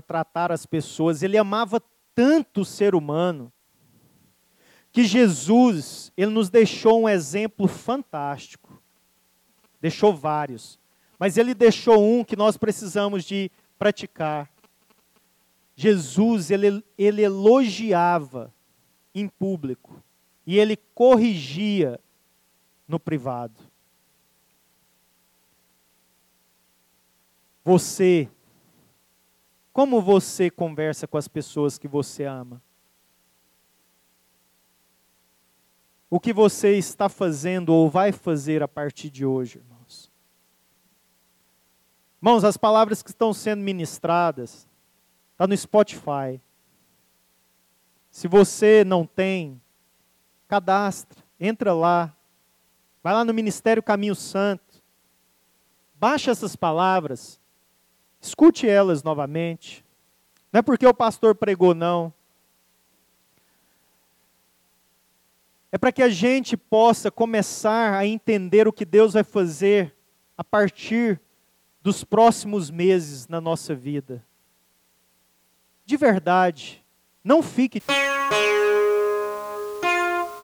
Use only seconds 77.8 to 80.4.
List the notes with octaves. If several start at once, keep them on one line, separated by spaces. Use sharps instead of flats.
C#4
G#3
F4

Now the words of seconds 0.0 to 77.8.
tratar as pessoas, ele amava tanto o ser humano que Jesus, ele nos deixou um exemplo fantástico. Deixou vários, mas ele deixou um que nós precisamos de praticar. Jesus, ele, ele elogiava em público e ele corrigia no privado. Você Como você conversa com as pessoas que você ama? O que você está fazendo ou vai fazer a partir de hoje, irmãos? Irmãos, as palavras que estão sendo ministradas, está no Spotify. Se você não tem, cadastra, entra lá, vai lá no Ministério Caminho Santo, baixa essas palavras, escute elas novamente. Não é porque o pastor pregou, não. É para que a gente possa começar a entender o que Deus vai fazer a partir dos próximos meses na nossa vida. De verdade, não fique